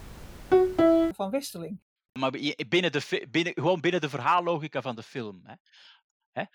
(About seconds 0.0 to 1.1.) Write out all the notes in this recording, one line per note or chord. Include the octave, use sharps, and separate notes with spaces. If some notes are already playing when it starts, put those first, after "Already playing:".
F#4
E4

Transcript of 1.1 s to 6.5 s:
van Westerling. Maar binnen de, binnen, gewoon binnen de verhaallogica van de film. Hè? Hè?